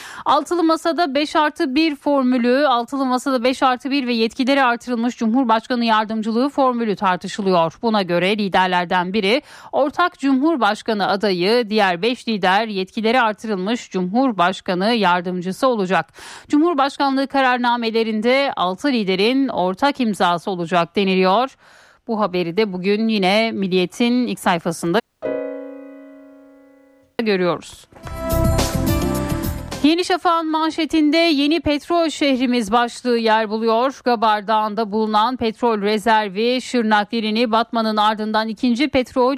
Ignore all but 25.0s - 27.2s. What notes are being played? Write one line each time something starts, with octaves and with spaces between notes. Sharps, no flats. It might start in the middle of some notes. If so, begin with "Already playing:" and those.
C#4 B4 C5 D#5